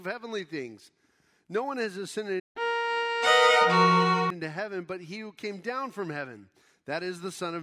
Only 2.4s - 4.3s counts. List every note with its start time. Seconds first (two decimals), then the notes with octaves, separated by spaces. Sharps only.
2.58 A#4
3.24 B4 D#5 F#5
3.65 F3 F#4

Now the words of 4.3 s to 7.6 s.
into heaven but he who came down from heaven. That is the Son of